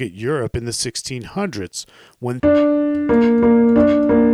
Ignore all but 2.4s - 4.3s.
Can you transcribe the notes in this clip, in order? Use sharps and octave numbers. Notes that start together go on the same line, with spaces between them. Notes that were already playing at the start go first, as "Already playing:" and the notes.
D4
A#3
A#3
D4
A#3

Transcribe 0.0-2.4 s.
at Europe in the 1600s when